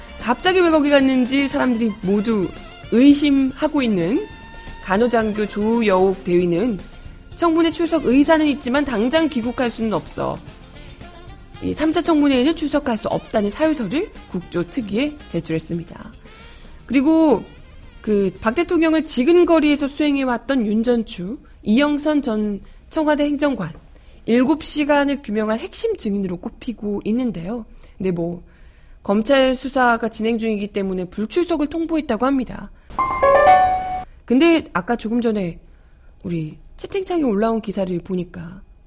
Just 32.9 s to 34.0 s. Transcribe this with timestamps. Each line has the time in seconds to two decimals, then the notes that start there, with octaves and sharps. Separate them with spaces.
32.99 C6
33.11 C6
33.23 C#5
33.35 D5
33.47 F#5